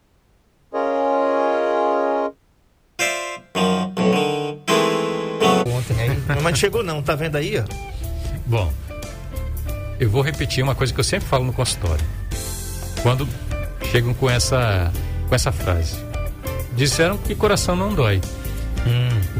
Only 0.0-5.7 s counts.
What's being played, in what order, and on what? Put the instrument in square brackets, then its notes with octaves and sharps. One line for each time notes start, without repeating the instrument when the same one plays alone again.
[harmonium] C#4 F4 G#4 A#4 C#5 D#5
[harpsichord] F4 C5 D5 E5
F#2 D#3 F3
B1 F2 A2
D3 D#3
D#3 E3 G#3 A3 C4 E4
F2 A2 C#3 F#3 A3 B3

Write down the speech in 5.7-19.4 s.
ontem. Aí, mas não chegou não, tá vendo aí? Ó? Bom, eu vou repetir uma coisa que eu sempre falo no consultório. Quando chegam com essa, com essa frase. Disseram que coração não dói. O